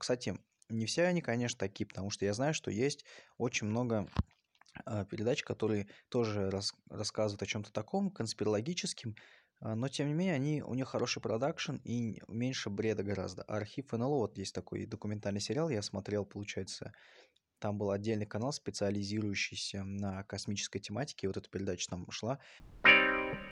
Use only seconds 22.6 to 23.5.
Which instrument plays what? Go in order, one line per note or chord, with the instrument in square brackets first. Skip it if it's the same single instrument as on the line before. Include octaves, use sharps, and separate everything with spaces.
[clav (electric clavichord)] G3 C4 D#4 G4 C#5 D5